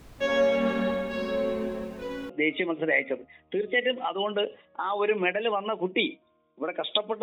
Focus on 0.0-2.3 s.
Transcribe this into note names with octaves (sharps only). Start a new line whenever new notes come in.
G3 A#3 C#4 C#5
C#5
F#3 A3 C4 C#5
C#4 B4